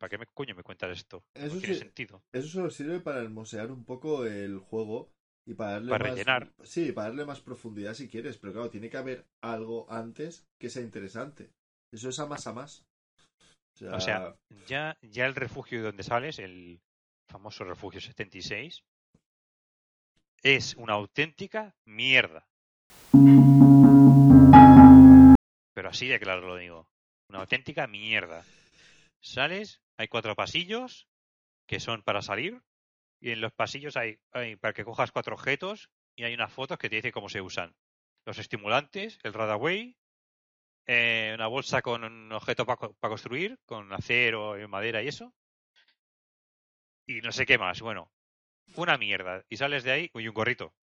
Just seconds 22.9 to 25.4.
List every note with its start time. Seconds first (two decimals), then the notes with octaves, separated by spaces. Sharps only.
23.14 C#3
23.38 C#3
23.60 C#3
23.83 C#3
24.07 C#3
24.30 F2
24.53 F2 G#5
24.76 F2 G#5